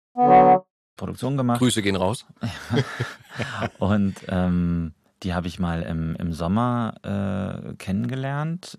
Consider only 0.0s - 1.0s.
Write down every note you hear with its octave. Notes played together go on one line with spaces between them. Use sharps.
D3 F#3 B3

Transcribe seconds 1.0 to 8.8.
Produktionen gemacht. Grüße gehen raus. und ähm, Die habe ich mal im, im Sommer äh, kennengelernt.